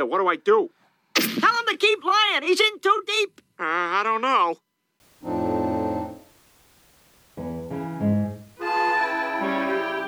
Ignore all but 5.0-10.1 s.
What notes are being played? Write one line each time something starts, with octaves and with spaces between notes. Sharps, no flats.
F2 A2 F3 C4 D4 D#4
E2 B4
C#3 E3
G#2
F4 G#4 B4 A5
C#3 E4 G5
G3 C#4
G4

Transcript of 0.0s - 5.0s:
What do I do? Tell him to keep lying. He's in too deep. Uh, I don't know.